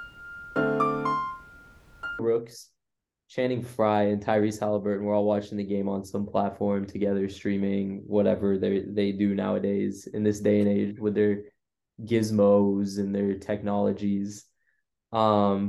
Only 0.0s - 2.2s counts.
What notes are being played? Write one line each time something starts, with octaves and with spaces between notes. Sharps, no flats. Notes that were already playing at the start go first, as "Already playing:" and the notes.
Already playing: F6
D3 A3 C4 F6
D6
C6
F6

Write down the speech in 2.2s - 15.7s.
Rooks Channing Frye and Tyrese Halliburton were all watching the game on some platform together, streaming whatever they they do nowadays in this day and age with their gizmos and their technologies. Um,